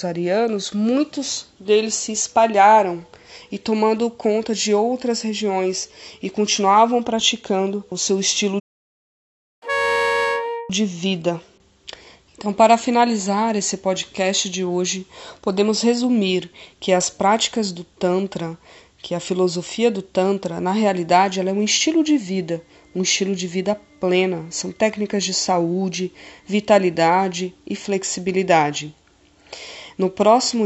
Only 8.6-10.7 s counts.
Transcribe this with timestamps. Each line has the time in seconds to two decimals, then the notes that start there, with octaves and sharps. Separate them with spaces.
9.69 A#4 C#5